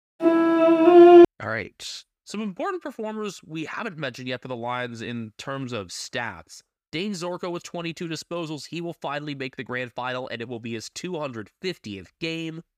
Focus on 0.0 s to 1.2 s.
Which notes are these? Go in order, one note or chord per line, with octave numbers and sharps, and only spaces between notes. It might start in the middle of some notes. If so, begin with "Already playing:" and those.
E4
F4